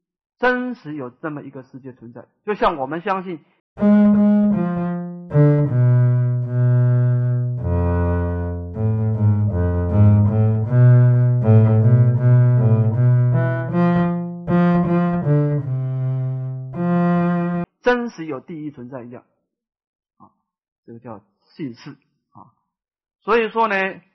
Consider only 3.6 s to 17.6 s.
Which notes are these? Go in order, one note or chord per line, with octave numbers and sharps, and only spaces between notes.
G#3
G#3
F3
D3
B2
B2
F2
A2
G#2
F2
G#2
A2
B2
A2
B2
B2
A2
B2
E3
F3
F3
F3
D3
C3
F3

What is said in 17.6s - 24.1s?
真实有地狱存在一样。啊，这个叫。信事啊，所以说呢，